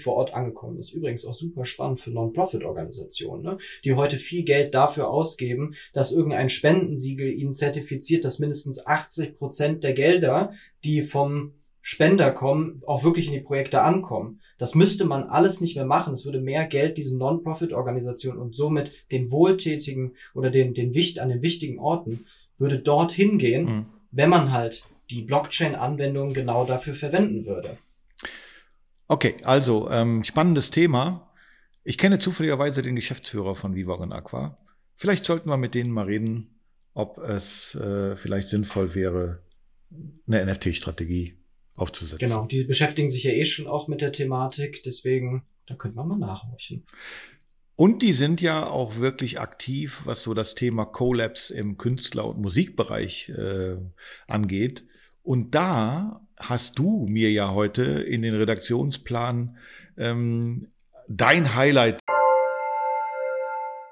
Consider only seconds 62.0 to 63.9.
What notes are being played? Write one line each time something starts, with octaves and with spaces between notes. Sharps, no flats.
C5 D5 A5 F6 C7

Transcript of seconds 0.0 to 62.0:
vor Ort angekommen ist. Übrigens auch super spannend für Non-Profit-Organisationen, ne? die heute viel Geld dafür ausgeben, dass irgendein Spendensiegel ihnen zertifiziert, dass mindestens 80 Prozent der Gelder, die vom Spender kommen, auch wirklich in die Projekte ankommen. Das müsste man alles nicht mehr machen. Es würde mehr Geld diesen Non-Profit-Organisationen und somit den Wohltätigen oder den, den Wicht an den wichtigen Orten würde dorthin gehen, mhm. wenn man halt die Blockchain-Anwendung genau dafür verwenden würde. Okay, also ähm, spannendes Thema. Ich kenne zufälligerweise den Geschäftsführer von Vivagon Aqua. Vielleicht sollten wir mit denen mal reden, ob es äh, vielleicht sinnvoll wäre, eine NFT-Strategie aufzusetzen. Genau, die beschäftigen sich ja eh schon auch mit der Thematik, deswegen, da könnte man mal nachhorchen. Und die sind ja auch wirklich aktiv, was so das Thema Collabs im Künstler- und Musikbereich äh, angeht. Und da hast du mir ja heute in den Redaktionsplan ähm, dein Highlight